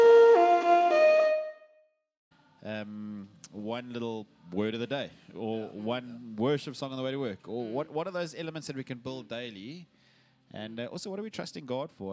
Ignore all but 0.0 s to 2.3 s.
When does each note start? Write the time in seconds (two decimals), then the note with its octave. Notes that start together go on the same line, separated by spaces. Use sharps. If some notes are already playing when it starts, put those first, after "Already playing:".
Already playing: A#4
0.36 F4
0.65 F4
0.93 D#5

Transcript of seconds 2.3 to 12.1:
um, one little word of the day, or one worship song on the way to work, or what what are those elements that we can build daily? And uh, also, what are we trusting God for?